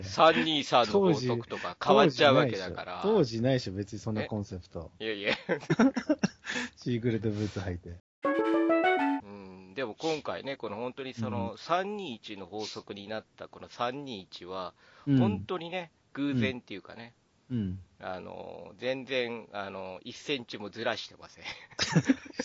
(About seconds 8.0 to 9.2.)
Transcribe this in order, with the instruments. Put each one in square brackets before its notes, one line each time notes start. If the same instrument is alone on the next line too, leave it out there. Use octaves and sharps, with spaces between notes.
[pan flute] D4 [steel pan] C#5
[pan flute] E4
[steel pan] A4
[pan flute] E4
[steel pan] D5
E5
[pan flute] F#4 [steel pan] F#5
[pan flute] C#4 [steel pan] A5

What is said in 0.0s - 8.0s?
323の法則とか変わっちゃうわけだから。当時ないでしょ、別にそんなコンセプト。いやいや、シークレットブーツ履いて。